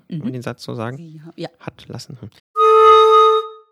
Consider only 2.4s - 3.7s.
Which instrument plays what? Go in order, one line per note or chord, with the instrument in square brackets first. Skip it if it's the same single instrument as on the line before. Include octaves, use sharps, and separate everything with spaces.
[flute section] A4 D#6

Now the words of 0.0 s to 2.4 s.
Kann man den Satz so sagen? Sie, ja. Hat lassen.